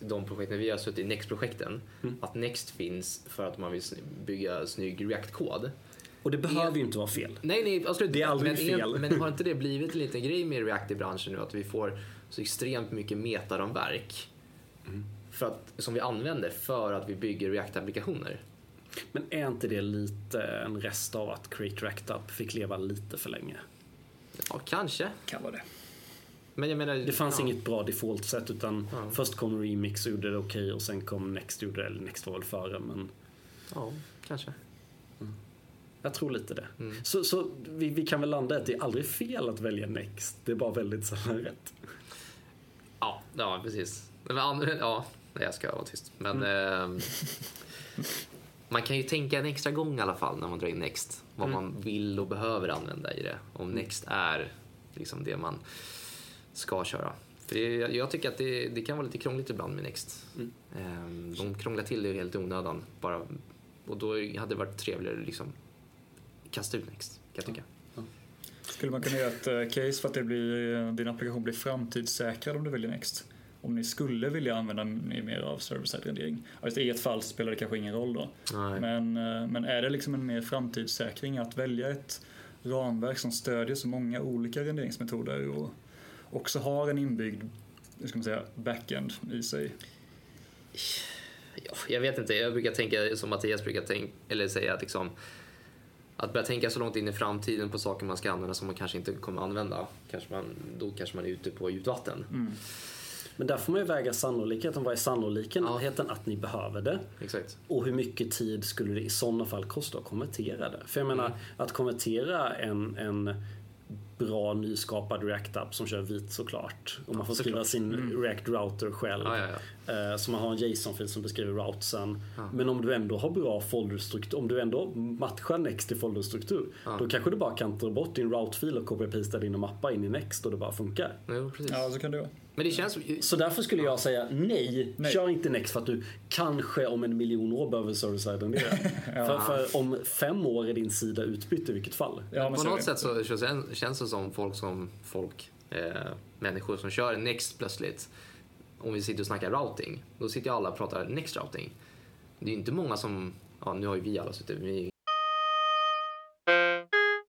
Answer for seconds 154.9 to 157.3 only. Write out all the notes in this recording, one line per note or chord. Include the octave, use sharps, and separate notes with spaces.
D#5
F3
G#4